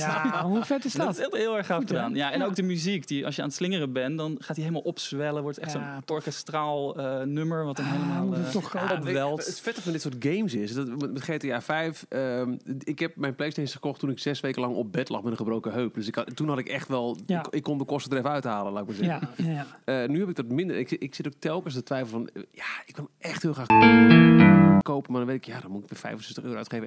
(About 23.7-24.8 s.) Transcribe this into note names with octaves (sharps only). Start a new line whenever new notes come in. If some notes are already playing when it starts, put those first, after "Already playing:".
Already playing: A2 A5
A#3
E3
G2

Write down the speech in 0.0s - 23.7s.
Ja, hoe vet is Dat dat? is echt heel erg gaaf gedaan. Ja, en Ja. ook de muziek. Die, als je aan het slingeren bent, dan gaat hij helemaal opzwellen. Wordt echt Ja, zo'n tof. orkestraal eh, nummer. Wat dan Ah, helemaal eh, toch opwelt. Het vette van dit soort games is, dat met GTA 5, ehm, ik heb mijn Playstation gekocht toen ik zes weken lang op bed lag met een gebroken heup. Dus ik had, toen had ik echt wel, Ja. ik, ik kon de kosten er even uithalen, laat ik maar zeggen. Ja, ja, ja. Eh, nu heb ik dat minder. Ik, ik zit ook telkens te twijfelen van, ja, ik wil hem echt heel graag